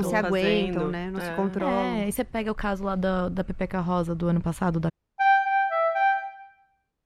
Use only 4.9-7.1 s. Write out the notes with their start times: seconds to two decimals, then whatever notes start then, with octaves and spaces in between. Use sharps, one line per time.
5.20 G5
5.45 G5
5.70 E5
5.95 G5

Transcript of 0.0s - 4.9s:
Não se aguentam, né? Não é. se controlam. É, e você pega o caso lá da, da Pepeca Rosa do ano passado, da